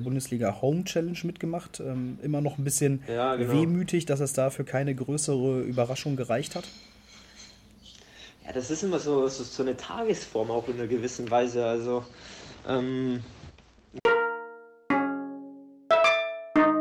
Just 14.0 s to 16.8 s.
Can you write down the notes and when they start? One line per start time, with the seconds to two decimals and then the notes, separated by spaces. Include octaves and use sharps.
14.05 A#4
14.90 C#4
15.91 E5
16.04 D6
16.56 D#4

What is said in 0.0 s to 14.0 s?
Bundesliga Home Challenge mitgemacht. Ähm, immer noch ein bisschen ja, genau. wehmütig, dass es da für keine größere Überraschung gereicht hat. Ja, das ist immer so, so, so eine Tagesform auch in einer gewissen Weise. Also ähm,